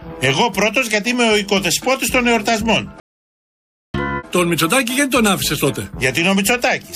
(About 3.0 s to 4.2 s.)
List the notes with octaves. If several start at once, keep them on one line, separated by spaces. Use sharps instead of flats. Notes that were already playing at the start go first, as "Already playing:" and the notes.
C#2 F4 B4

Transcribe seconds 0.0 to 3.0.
Εγώ πρώτος γιατί είμαι ο οικοδεσπότης των εορτασμών.